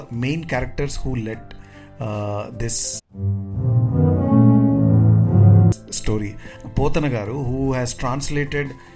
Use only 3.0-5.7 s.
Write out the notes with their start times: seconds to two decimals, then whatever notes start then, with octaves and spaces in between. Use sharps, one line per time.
3.12 G2
3.55 A#1 D#2 C3
3.87 F#2 D#3 B3
4.20 A#2 G#3 A3 C#4
4.67 E2 A2
5.24 E2 G#2 C#3 F3 F#3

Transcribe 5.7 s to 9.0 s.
story Pothana garu who has translated